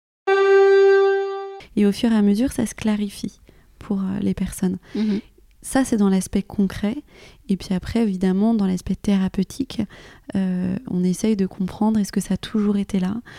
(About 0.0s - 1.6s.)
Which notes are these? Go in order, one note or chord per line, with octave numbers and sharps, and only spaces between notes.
G4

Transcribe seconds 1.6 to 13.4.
et au fur et à mesure, ça se clarifie pour les personnes. Mhm. Ça, c'est dans l'aspect concret. Et puis après, évidemment, dans l'aspect thérapeutique, euh, on essaye de comprendre est-ce que ça a toujours été là